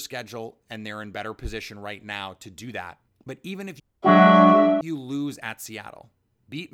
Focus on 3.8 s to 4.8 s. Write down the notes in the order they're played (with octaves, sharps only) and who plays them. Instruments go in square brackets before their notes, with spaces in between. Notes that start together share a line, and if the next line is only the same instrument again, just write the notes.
[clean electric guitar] F#3 G#3 F#4 [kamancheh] D4 E5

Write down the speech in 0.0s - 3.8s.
schedule and they're in better position right now to do that. But even if